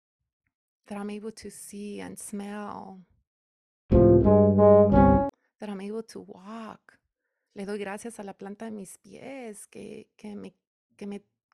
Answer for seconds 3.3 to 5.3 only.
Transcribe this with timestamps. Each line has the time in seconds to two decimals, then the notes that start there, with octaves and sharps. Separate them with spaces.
3.92 C#2 A2 C3 F3
4.24 G2 G#3
4.57 G#3
4.92 G1 C2 C3 C#4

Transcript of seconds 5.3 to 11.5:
that I'm able to walk. Le doy gracias a la planta de mis pies que, que, me, que me,